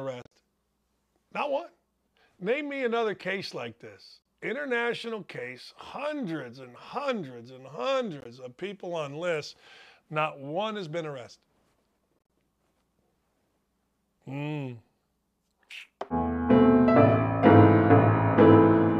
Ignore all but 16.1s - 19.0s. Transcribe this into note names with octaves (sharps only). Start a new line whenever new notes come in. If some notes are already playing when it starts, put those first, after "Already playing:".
Already playing: E2 A3
B2 A3 C4
E5
A1 D5
G#2 E3 A3 C4 F5
A1
G#2 E3 A3 C4